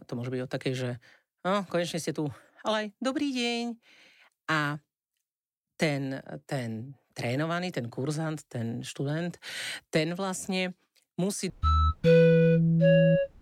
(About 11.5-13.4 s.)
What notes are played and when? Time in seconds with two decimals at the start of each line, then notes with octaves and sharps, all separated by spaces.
11.63 D#2 E6
12.04 E3 B4
12.80 C#5